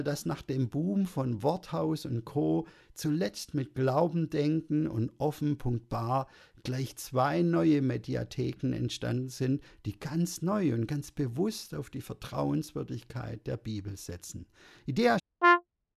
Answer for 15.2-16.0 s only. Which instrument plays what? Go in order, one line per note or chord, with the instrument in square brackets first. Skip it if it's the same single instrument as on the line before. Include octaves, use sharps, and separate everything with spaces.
[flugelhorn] F4